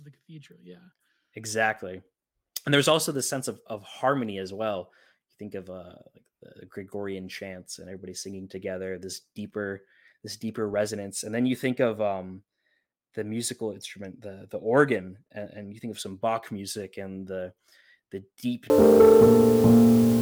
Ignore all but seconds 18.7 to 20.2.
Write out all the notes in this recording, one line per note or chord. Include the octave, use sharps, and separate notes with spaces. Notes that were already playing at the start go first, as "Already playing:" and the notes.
Already playing: D4 A4 C5
A3 G4 A#4
A4
A#2 A4
A#2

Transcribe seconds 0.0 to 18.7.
the cathedral. Yeah, exactly. And there's also the sense of of harmony as well. You think of uh, like the Gregorian chants and everybody singing together. This deeper this deeper resonance, and then you think of um, the musical instrument, the the organ, and, and, you think of some Bach music and the the deep